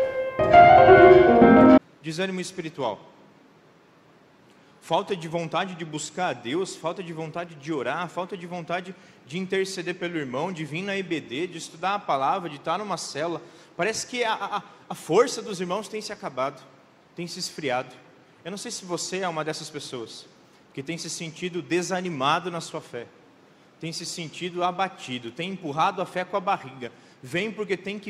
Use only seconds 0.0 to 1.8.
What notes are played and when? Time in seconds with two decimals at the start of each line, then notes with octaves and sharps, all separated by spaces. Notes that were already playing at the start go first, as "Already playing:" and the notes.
Already playing: C5
0.39 D#5
0.53 F5
0.69 F#5
0.78 C5
0.88 F#4
0.98 F4
1.27 A#3
1.42 C4
1.56 D#4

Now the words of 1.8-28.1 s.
desânimo espiritual. Falta de vontade de buscar a Deus, falta de vontade de orar, falta de vontade de interceder pelo irmão, de vir na EBD, de estudar a palavra, de estar numa cela. Parece que a, a, a força dos irmãos tem se acabado tem se esfriado. Eu não sei se você é uma dessas pessoas que tem se sentido desanimado na sua fé, tem se sentido abatido, tem empurrado a fé com a barriga. Vem porque tem que